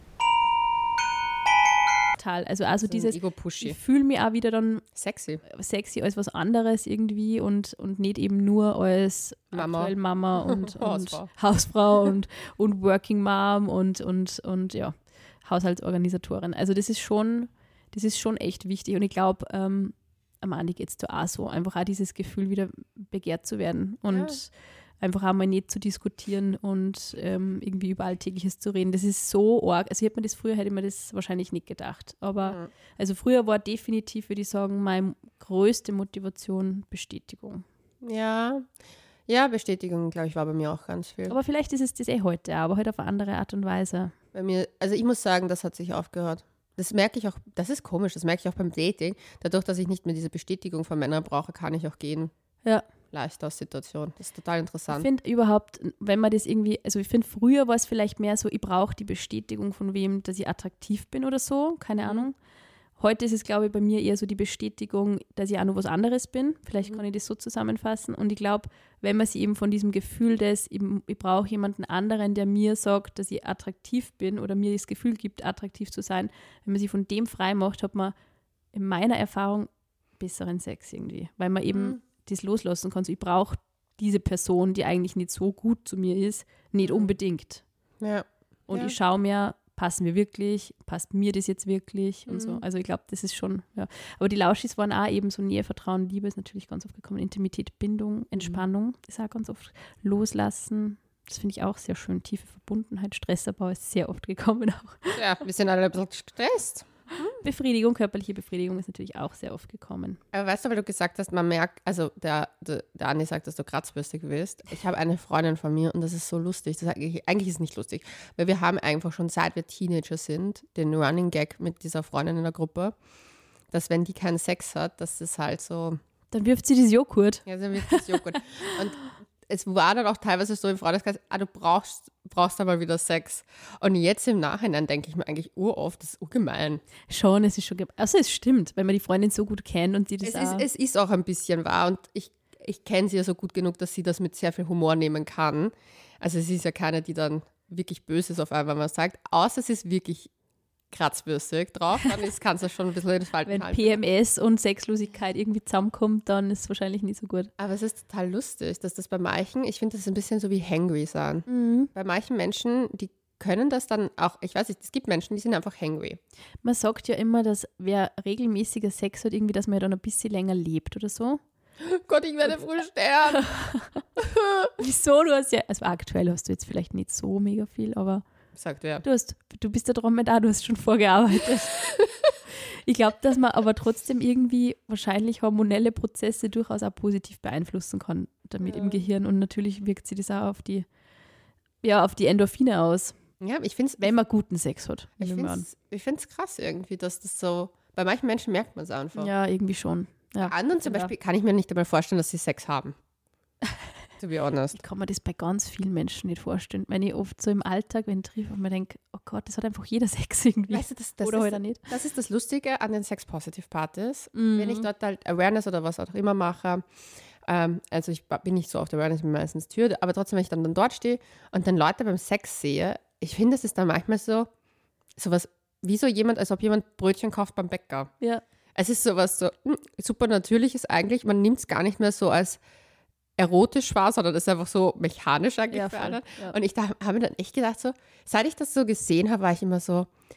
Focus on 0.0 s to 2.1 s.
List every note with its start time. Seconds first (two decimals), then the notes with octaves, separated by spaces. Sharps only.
0.20 A#5 B5 D7 F7
0.98 F#6 C#7 D#7 G7
1.46 G#5 A5 B5 B6 D7 G7
1.65 G#5 C#7
1.87 F6 F#6 C7 C#7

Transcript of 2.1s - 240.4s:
Total. Also, also dieses, ich fühle mich auch wieder dann Sexy. sexy als was anderes irgendwie und, und nicht eben nur als Mama. Mama und, und Hausfrau. Hausfrau, und, und Working Mom und, und, und ja, Haushaltsorganisatorin. Also das ist schon, das ist schon echt wichtig und ich glaube, ähm, am Andi geht es da auch so, einfach auch dieses Gefühl wieder begehrt zu werden und Ja. einfach auch mal nicht zu diskutieren und ähm, irgendwie über Alltägliches zu reden. Das ist so arg. Also ich hätte mir das früher, hätte mir das wahrscheinlich nicht gedacht. Aber also früher war definitiv, würde ich sagen, meine größte Motivation Bestätigung. Ja. Ja, Bestätigung, glaube ich, war bei mir auch ganz viel. Aber vielleicht ist es das eh heute, aber halt auf eine andere Art und Weise. Bei mir, also ich muss sagen, das hat sich aufgehört. Das merke ich auch, das ist komisch, das merke ich auch beim Dating. Dadurch, dass ich nicht mehr diese Bestätigung von Männern brauche, kann ich auch gehen. Ja. Leicht aus Situation. Das ist total Ich interessant. finde überhaupt, wenn man das irgendwie, also ich finde, früher war es vielleicht mehr so, ich brauche die Bestätigung von wem, dass ich attraktiv bin oder so, keine Ahnung. Heute ist es, glaube ich, bei mir eher so die Bestätigung, dass ich auch noch was anderes bin. Vielleicht kann ich das so zusammenfassen. Und ich glaube, wenn man sich eben von diesem Gefühl des, ich, ich brauche jemanden anderen, der mir sagt, dass ich attraktiv bin oder mir das Gefühl gibt, attraktiv zu sein, wenn man sich von dem frei macht, hat man in meiner Erfahrung besseren Sex irgendwie. Weil man eben das loslassen kann. So, ich brauche diese Person, die eigentlich nicht so gut zu mir ist, nicht unbedingt. Ja. Und Ja. ich schaue mir, passen wir wirklich, passt mir das jetzt wirklich und Mhm. so. Also ich glaube, das ist schon, ja. Aber die Lauschis waren auch eben so Nähe, Vertrauen, Liebe ist natürlich ganz oft gekommen. Intimität, Bindung, Entspannung ist auch ganz oft loslassen. Das finde ich auch sehr schön. Tiefe Verbundenheit, Stressabbau ist sehr oft gekommen auch. ja, wir sind alle ein bisschen gestresst. Befriedigung, körperliche Befriedigung ist natürlich auch sehr oft gekommen. Aber weißt du, weil du gesagt hast, man merkt, also der, der, der Andi sagt, dass du kratzbürstig bist. Ich habe eine Freundin von mir und das ist so lustig. Das eigentlich, eigentlich ist es nicht lustig, weil wir haben einfach schon seit wir Teenager sind, den Running Gag mit dieser Freundin in der Gruppe, dass wenn die keinen Sex hat, dass es halt so, Dann wirft sie das Joghurt. ja, dann wird das Joghurt. Und es war dann auch teilweise so im Freundeskreis, ah, du brauchst, brauchst aber wieder Sex. Und jetzt im Nachhinein denke ich mir eigentlich uroft, das ist urgemein. Schon, es ist schon, also es stimmt, wenn man die Freundin so gut kennt und die das Es auch, ist, es ist auch ein bisschen wahr und ich, ich kenne sie ja so gut genug, dass sie das mit sehr viel Humor nehmen kann. Also sie ist ja keine, die dann wirklich böse ist auf einmal, wenn man sagt, außer sie ist wirklich kratzbürstig drauf, dann ist, kannst du schon ein bisschen in das Falten wenn halten. PMS und Sexlosigkeit irgendwie zusammenkommt, dann ist es wahrscheinlich nicht so gut. Aber es ist total lustig, dass das bei manchen, ich finde, das ein bisschen so wie hangry sein. Mhm. Bei manchen Menschen, die können das dann auch, ich weiß nicht, es gibt Menschen, die sind einfach hangry. Man sagt ja immer, dass wer regelmäßiger Sex hat, irgendwie, dass man ja dann ein bisschen länger lebt oder so. Gott, ich werde früh sterben. Wieso? Du hast ja, also aktuell hast du jetzt vielleicht nicht so mega viel, aber Sagt wer. du hast, du bist der Dromedar, du hast schon vorgearbeitet. ich glaube, dass man aber trotzdem irgendwie wahrscheinlich hormonelle Prozesse durchaus auch positiv beeinflussen kann damit Ja. im Gehirn und natürlich wirkt sich das auch auf die, ja, auf die Endorphine aus, Ja, ich finde es wenn man guten Sex hat. ich ich find's krass irgendwie, dass das so, bei manchen Menschen merkt man es einfach. Ja, irgendwie schon. Ja. Bei anderen zum Ja. Beispiel kann ich mir nicht einmal vorstellen, dass sie Sex haben. To be honest. Ich kann mir das bei ganz vielen Menschen nicht vorstellen. Wenn ich oft so im Alltag, wenn ich treffe und mir denke, oh Gott, das hat einfach jeder Sex irgendwie. Weißt du, das, das, Oder ist, halt auch nicht. das ist das Lustige an den Sex-Positive-Partys. Mhm. Wenn ich dort halt Awareness oder was auch immer mache, ähm, also ich bin nicht so auf der Awareness, bin meistens Tür, aber trotzdem, wenn ich dann, dann dort stehe und dann Leute beim Sex sehe, ich finde, es ist dann manchmal so, sowas, wie so jemand, als ob jemand Brötchen kauft beim Bäcker. Ja. Es ist sowas so hm, super natürliches eigentlich, man nimmt es gar nicht mehr so als erotisch wahr, sondern es ist einfach so mechanisch eigentlich Ja, für voll, alle. ja. Und ich da, habe mir dann echt gedacht, so, seit ich das so gesehen habe, war ich immer so,